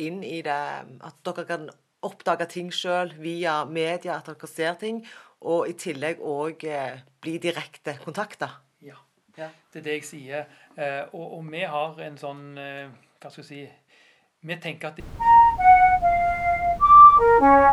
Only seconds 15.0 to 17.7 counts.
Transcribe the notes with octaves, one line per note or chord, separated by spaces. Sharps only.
A#5
F#5
F5
D6
A#4
C#4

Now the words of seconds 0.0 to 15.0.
inn i det At dere kan oppdage ting sjøl via media, at dere ser ting, og i tillegg òg eh, bli direkte kontakta. Ja. Det er det jeg sier. Eh, og, og, vi har en sånn eh, hva skal jeg si, vi tenker at